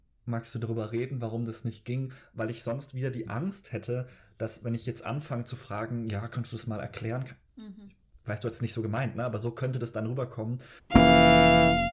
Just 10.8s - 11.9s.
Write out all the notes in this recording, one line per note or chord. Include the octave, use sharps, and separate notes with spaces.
F1 E3 A#3 C#4 F5